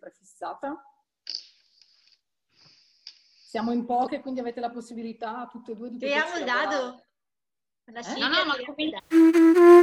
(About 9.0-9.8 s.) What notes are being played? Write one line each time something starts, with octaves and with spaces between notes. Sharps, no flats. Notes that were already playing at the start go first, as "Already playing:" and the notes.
E4
F4
E4
F#4
F4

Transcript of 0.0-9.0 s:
prefissata? Siamo in poche, quindi avete la possibilità tutte e due di Tiriamo il dado. La eh? No, no, ma comincio...